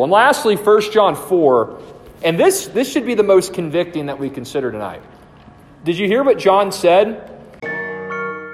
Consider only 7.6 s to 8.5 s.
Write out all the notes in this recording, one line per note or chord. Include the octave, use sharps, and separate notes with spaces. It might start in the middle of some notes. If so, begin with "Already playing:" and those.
F#2 D#3 A6 C#7
C#6 F6 C#7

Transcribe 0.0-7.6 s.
And lastly, 1 John 4. And this, this should be the most convicting that we consider tonight. Did you hear what John said?